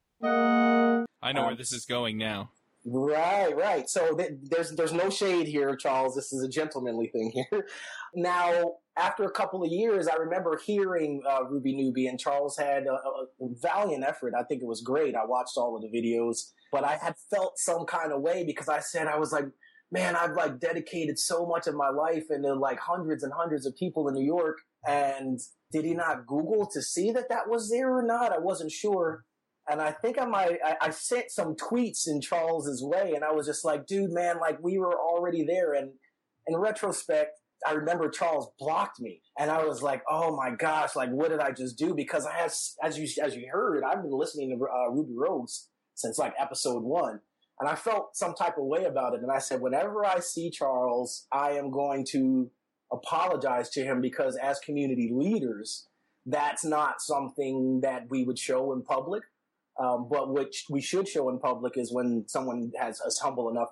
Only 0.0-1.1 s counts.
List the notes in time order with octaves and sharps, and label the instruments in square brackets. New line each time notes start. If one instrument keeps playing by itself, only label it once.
[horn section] G#3 D#5 F#5 [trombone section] A#3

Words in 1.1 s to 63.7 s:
I know um, where this is going now. Right, right. So th- there's there's no shade here, Charles. This is a gentlemanly thing here. now, after a couple of years, I remember hearing uh, Ruby Newbie, and Charles had a, a, valiant effort. I think it was great. I watched all of the videos, but I had felt some kind of way because I said I was like, man, I've like dedicated so much of my life into like hundreds and hundreds of people in New York, and did he not Google to see that that was there or not? I wasn't sure and I think I might I, I, sent some tweets in Charles's way, and I was just like, dude, man, like we were already there. And in retrospect, I remember Charles blocked me, and I was like, oh my gosh, like what did I just do? Because I have, as you as you heard, I've been listening to uh, Ruby Rogues since like episode one, and I felt some type of way about it. And I said, whenever I see Charles, I am going to apologize to him because as community leaders, that's not something that we would show in public um, but which we should show in public is when someone has us humble enough